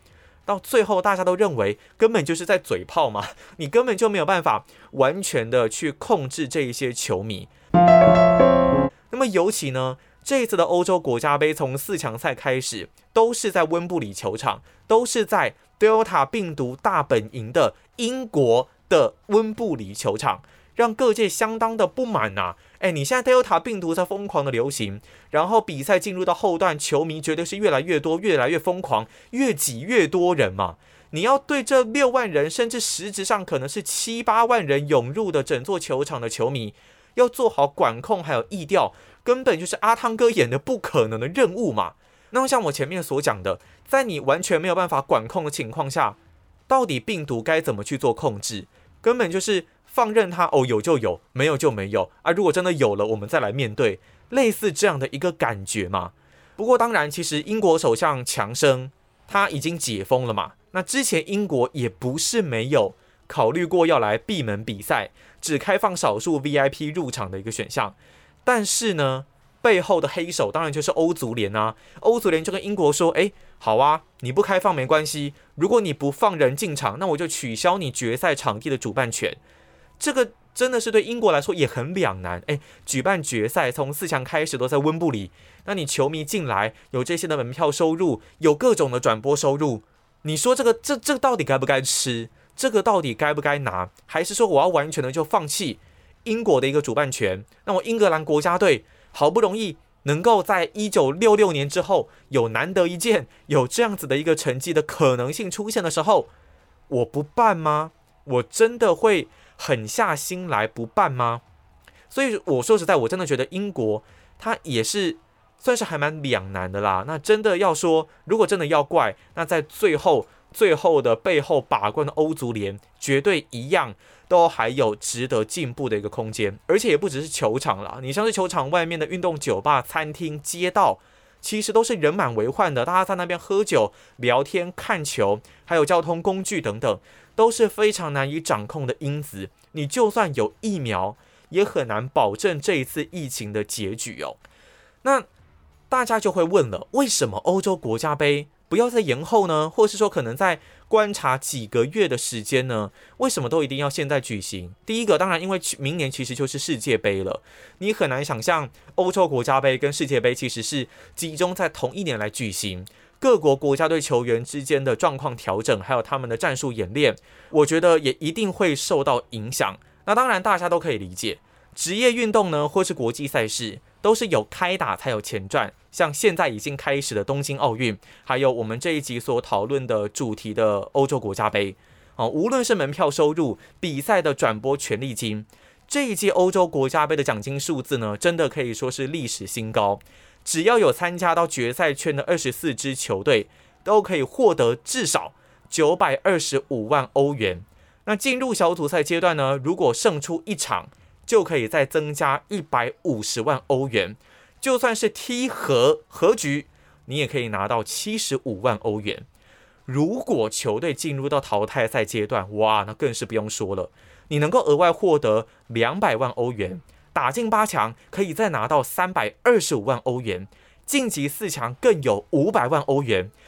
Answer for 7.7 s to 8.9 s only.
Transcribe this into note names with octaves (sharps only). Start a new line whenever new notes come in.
F3 F5
E5
C#5
F3
E5
C4 C#5
C#3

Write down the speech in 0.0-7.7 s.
到最后大家都认为根本就是在嘴炮嘛，你根本就没有办法完全的去控制这一些球迷，